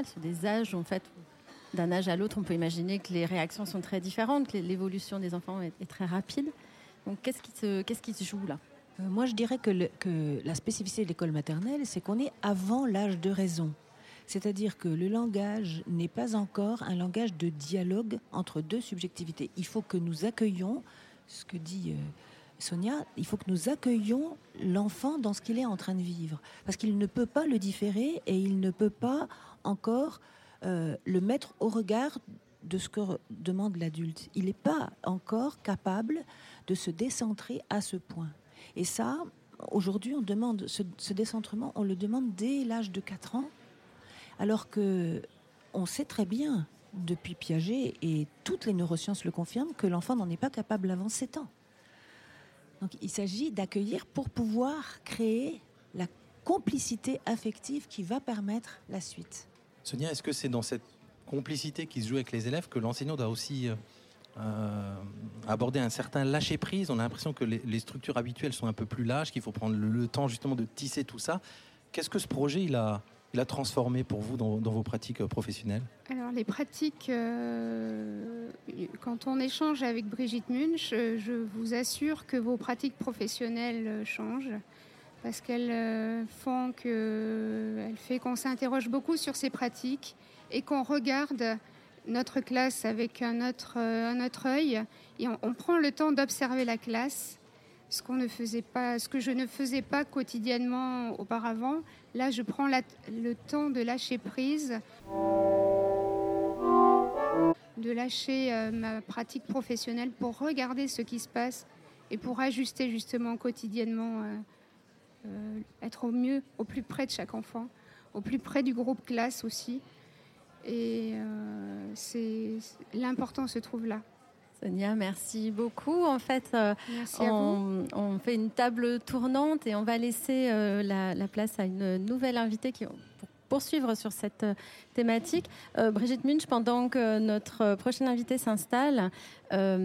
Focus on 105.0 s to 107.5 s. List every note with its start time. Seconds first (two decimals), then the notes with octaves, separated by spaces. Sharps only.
105.02 A2 G3
106.57 B3 F4 G4
107.15 C#4 A4 C#5 D5
107.31 E3 E4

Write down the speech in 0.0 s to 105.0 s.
sur des âges en fait d'un âge à l'autre, on peut imaginer que les réactions sont très différentes, que l'évolution des enfants est, très rapide. Donc, qu'est-ce qui se, joue là? Euh, Moi, je dirais que, que la spécificité de l'école maternelle, c'est qu'on est avant l'âge de raison. C'est-à-dire que le langage n'est pas encore un langage de dialogue entre deux subjectivités. Il faut que nous accueillions ce que dit euh, Sonia, il faut que nous accueillions l'enfant dans ce qu'il est en train de vivre. Parce qu'il ne peut pas le différer et il ne peut pas encore euh, le mettre au regard de ce que demande l'adulte. Il n'est pas encore capable de se décentrer à ce point. Et ça, aujourd'hui, on demande ce, décentrement, on le demande dès l'âge de 4 ans, alors que on sait très bien depuis Piaget et toutes les neurosciences le confirment que l'enfant n'en est pas capable avant 7 ans. Donc il s'agit d'accueillir pour pouvoir créer la complicité affective qui va permettre la suite. Sonia, est-ce que c'est dans cette complicité qui se joue avec les élèves que l'enseignant doit aussi euh, euh, aborder un certain lâcher prise On a l'impression que les, structures habituelles sont un peu plus lâches, qu'il faut prendre le, temps justement de tisser tout ça. Qu'est-ce que ce projet il a, il a transformé pour vous dans, vos pratiques euh, professionnelles? Alors les pratiques, quand on échange avec Brigitte Munch, je vous assure que vos pratiques professionnelles changent parce qu'elles euh, font que, elle fait qu'on s'interroge beaucoup sur ces pratiques et qu'on regarde notre classe avec un autre, euh, œil et on, prend le temps d'observer la classe, ce qu'on ne faisait pas, ce que je ne faisais pas quotidiennement auparavant. Là, je prends le temps de lâcher prise,